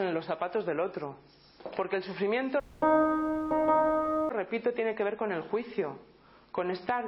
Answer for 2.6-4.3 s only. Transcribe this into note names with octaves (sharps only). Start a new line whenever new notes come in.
D#4
D#4
D#4